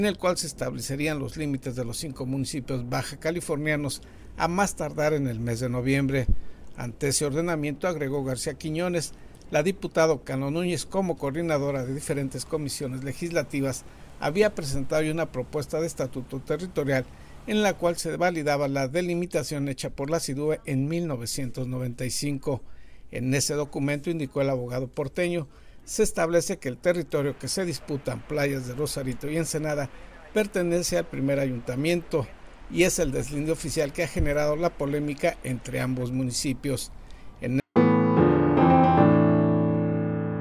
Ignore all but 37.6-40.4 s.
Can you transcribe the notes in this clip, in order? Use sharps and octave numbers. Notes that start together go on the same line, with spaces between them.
A2 E3 B3
E2 D3 F3
F2 E3 C4
C4
C4
A2 E3 D4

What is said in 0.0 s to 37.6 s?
el cual se establecerían los límites de los cinco municipios baja californianos a más tardar en el mes de noviembre. Ante ese ordenamiento, agregó García Quiñones, la diputada Cano Núñez, como coordinadora de diferentes comisiones legislativas, había presentado una propuesta de estatuto territorial en la cual se validaba la delimitación hecha por la CIDUE en 1995. En ese documento, indicó el abogado porteño, se establece que el territorio que se disputan playas de Rosarito y Ensenada pertenece al primer ayuntamiento y es el deslinde oficial que ha generado la polémica entre ambos municipios. En